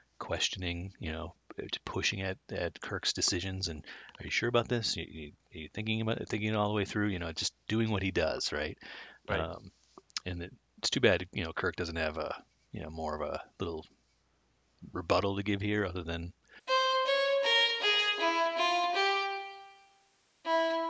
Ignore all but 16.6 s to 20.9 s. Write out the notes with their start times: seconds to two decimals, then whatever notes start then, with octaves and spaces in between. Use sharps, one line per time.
16.69 C5
17.06 C#5
17.44 A#4
17.82 G#4
18.20 E4
18.58 F4
18.95 G4
20.45 E4